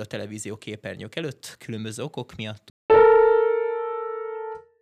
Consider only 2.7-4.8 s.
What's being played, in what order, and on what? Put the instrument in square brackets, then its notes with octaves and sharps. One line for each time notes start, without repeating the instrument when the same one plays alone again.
[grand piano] A4 A#4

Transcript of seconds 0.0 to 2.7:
a televízió képernyők előtt, különböző okok miatt,